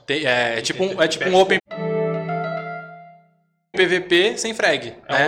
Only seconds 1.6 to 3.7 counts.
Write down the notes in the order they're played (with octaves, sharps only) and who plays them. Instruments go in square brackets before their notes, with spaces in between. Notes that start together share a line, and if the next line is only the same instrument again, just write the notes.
[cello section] E3 G3 D4 A4 [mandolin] E5
[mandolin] E5
F5
E5
F5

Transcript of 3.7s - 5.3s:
PVP sem frag. É né?